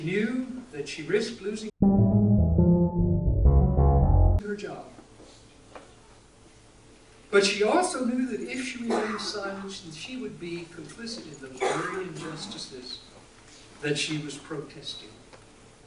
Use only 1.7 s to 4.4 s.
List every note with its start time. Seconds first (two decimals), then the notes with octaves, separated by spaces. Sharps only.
1.82 G3
1.98 A2
2.11 G#3
2.38 E2
2.58 F3
2.98 G1
3.26 B1
3.45 C#2
3.61 F#3
3.77 C#2
4.00 F1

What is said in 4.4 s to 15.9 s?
her job. But she also knew that if she remained silent, she would be complicit in those very injustices that she was protesting.